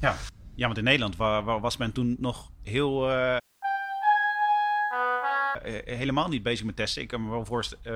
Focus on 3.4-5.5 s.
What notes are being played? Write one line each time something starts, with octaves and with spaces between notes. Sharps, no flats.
G5
G#5
G#5
B3
C#4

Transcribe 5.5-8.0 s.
helemaal niet bezig met testen. Ik kan me wel voorst,